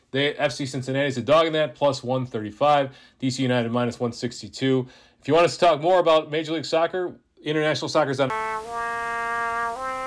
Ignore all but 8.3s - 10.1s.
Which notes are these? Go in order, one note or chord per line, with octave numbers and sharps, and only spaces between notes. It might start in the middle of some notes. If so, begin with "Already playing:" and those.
Already playing: A3
A#3
C4